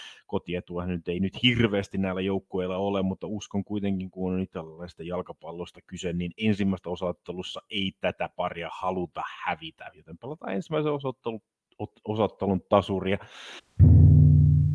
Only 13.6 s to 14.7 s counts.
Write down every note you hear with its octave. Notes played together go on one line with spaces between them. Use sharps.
F2 A2 D3 B3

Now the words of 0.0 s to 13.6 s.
Kotietua nyt ei nyt hirveästi näillä joukkueilla ole, mutta uskon kuitenkin, kun on italialaisesta jalkapallosta kyse, niin ensimmäistä osattelussa ei tätä paria haluta hävitä, joten pelataan ensimmäisen osattelun, osattelun tasuria.